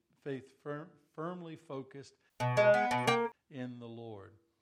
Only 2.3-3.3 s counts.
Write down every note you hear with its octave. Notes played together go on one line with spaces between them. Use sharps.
B2
G#3
B3
B2
A#3 G5